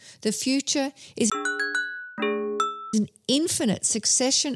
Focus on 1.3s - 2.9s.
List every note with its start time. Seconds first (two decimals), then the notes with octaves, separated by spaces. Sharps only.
1.32 D4 G#4 E6
1.45 F#6
1.60 G#6
1.75 F#6
2.18 A3 D4 G#4
2.60 E6